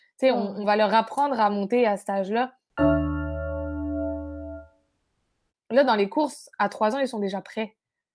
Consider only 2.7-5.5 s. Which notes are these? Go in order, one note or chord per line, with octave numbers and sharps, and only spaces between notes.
D#2 D4 C#5 E5 A5 F6